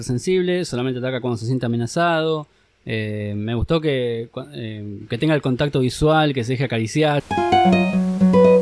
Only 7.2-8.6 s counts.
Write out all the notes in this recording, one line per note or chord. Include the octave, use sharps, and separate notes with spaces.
G#5
F4
F#5
F#3
D#5
F#3
F#3
B4
D#5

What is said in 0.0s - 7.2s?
sensible, solamente ataca cuando se siente amenazado. Eh, me gustó que, eh, que tenga el contacto visual, que se deje acariciar.